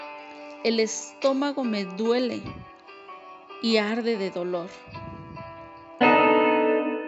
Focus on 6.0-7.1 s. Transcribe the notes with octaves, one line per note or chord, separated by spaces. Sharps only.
B3 D4 D#4 A4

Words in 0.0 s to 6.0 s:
El estómago me duele y arde de dolor.